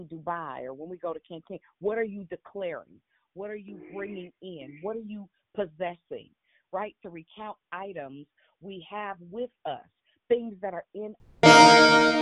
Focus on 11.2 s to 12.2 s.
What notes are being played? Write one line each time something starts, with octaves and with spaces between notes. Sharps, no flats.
A#3 D#4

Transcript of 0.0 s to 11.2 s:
Dubai or when we go to Cancun, what are you declaring? What are you bringing in? What are you possessing? Right? To recount items we have with us, things that are in